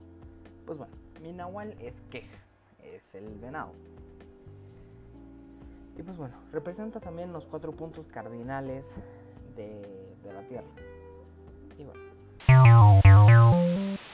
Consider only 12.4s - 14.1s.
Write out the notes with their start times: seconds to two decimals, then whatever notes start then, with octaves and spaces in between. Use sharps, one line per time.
12.49 C3
12.65 A#2
12.81 G#2
12.92 G2
13.05 G2
13.17 G#2
13.28 A#2
13.52 F3
13.76 G3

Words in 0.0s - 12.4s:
Pues bueno, mi Nahual es queja, es el venado. Y pues bueno, representa también los cuatro puntos cardinales de, la Tierra. Y bueno,